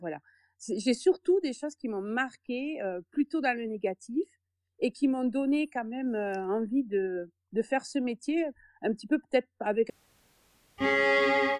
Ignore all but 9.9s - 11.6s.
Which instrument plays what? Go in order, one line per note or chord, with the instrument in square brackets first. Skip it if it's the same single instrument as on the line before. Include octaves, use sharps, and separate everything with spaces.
[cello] C#4 G#4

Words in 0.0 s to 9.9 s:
voilà. J'ai surtout des choses qui m'ont marqué plutôt dans le négatif et qui m'ont donné quand même envie de de faire ce métier un petit peu peut-être avec